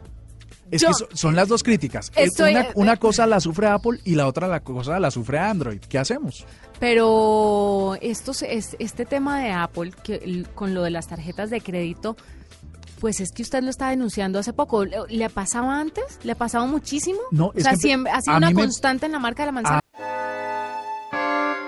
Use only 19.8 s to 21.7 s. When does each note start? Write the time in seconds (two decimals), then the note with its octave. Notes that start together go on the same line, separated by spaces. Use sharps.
19.98 G#2 B3 A5
21.13 D4 G4 C5 C#5 F5